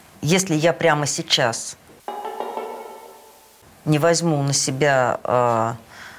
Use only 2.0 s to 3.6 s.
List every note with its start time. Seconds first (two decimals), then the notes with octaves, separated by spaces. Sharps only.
2.08 G#4
2.25 A4
2.40 A#4
2.57 A4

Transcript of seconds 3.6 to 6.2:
не возьму на себя э,